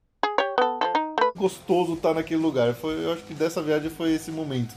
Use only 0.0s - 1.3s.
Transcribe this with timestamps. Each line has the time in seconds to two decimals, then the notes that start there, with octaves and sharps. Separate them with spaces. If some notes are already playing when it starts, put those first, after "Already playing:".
0.23 G#4
0.38 G4 C#5
0.58 B3 A4
0.81 F3 F4 A4
0.95 D#4
1.18 A3 B4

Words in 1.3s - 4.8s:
gostoso estar naquele lugar. Foi, eu acho que dessa viagem foi esse momento,